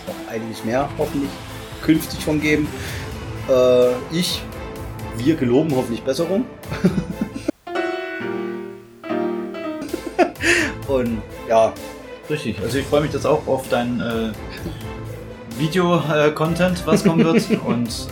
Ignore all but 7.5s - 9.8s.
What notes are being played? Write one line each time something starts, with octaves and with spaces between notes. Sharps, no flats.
F4
E4 F#4
A#2 G3 A#3
E4
A#2 G3 A#3 D#4 F4
E4
D#4